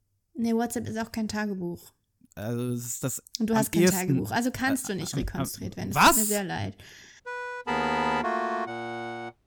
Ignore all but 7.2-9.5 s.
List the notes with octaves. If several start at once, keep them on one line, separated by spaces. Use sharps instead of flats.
B4
D#2 B3 G#4 A#4 A5 B5
A3 A#3 F4 F#4
A#2 F#5